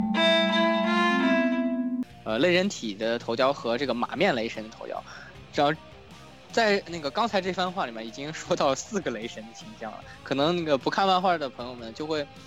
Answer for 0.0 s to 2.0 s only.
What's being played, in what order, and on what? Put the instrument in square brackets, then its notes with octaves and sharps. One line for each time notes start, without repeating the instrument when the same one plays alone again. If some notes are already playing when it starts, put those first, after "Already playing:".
Already playing: [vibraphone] G3 A3
[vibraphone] G3 [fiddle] E4
[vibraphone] A3 [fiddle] E4
[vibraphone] G3
A3
[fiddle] F4
[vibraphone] C4
[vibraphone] B3 [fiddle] E4